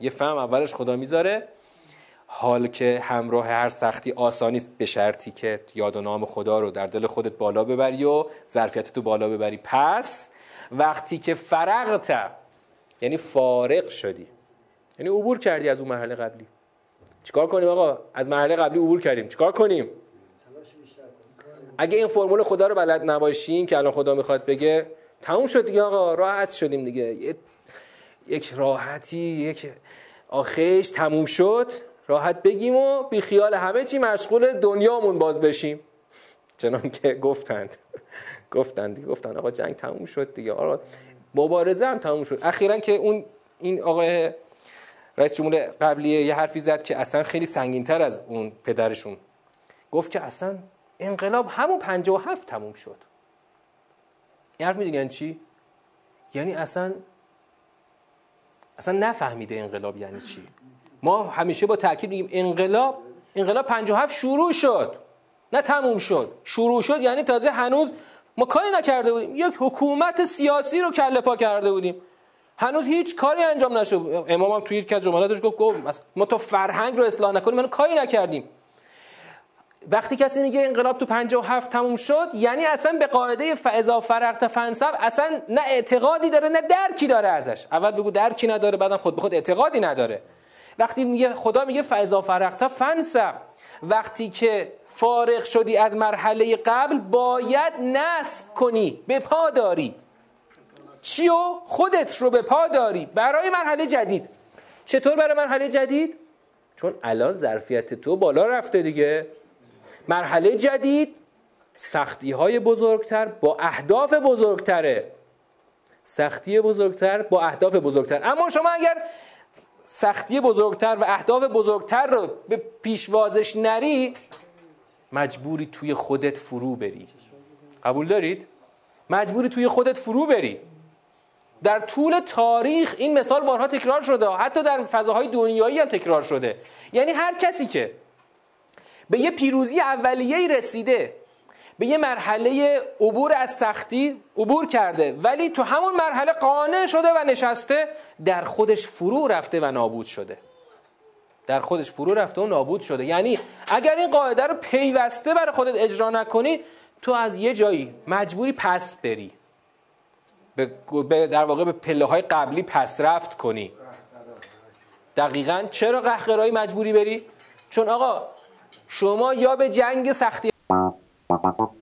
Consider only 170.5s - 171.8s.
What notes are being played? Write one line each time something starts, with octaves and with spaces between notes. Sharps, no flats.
F#2
F2
F#2
A2